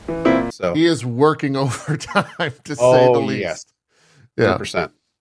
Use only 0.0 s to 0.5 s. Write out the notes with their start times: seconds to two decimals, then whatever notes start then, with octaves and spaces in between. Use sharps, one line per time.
0.08 E3
0.25 A#2 C4 E4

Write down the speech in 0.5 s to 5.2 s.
So he is working overtime to say Oh, the least. yes. Yeah, percent.